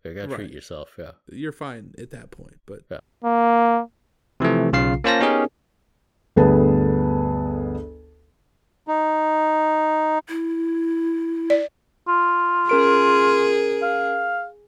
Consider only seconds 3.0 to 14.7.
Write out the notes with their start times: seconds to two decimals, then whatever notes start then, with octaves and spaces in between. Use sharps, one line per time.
3.24 A#3
4.40 C3 E3 F3 A3
4.73 B1 C#3 F4 F5 C7
5.04 A#3 C#4 F4 C5 A5 A#6
5.20 B3 C#4 D#4 G4 G#4 A#4
6.36 G1 D2 B3 G#4 B4 A5
8.88 D#4
10.28 E4
11.50 D5
12.08 F4
12.69 C#4 G#4 A#4 D7
13.82 F5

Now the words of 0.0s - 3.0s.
You got to Right. treat yourself. Yeah. You're fine at that point. But Yeah.